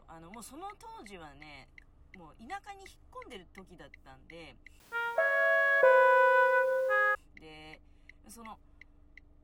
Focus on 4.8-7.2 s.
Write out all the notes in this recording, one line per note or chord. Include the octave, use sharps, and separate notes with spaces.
A#4
C#5 E5
B4 C5
G#4